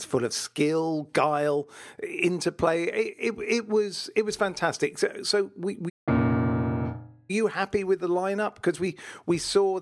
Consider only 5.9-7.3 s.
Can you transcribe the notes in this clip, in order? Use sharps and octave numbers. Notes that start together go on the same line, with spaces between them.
F1 A#2 C#3